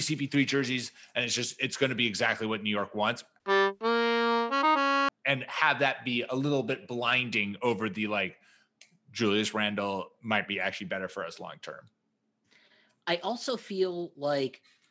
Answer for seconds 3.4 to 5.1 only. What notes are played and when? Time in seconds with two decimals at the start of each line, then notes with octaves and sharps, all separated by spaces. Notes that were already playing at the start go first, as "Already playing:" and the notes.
3.49 G3
3.83 A#3
4.51 C#4
4.63 D#4
4.76 C#4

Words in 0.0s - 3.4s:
CP3 jerseys, and it's just it's going to be exactly what New York wants,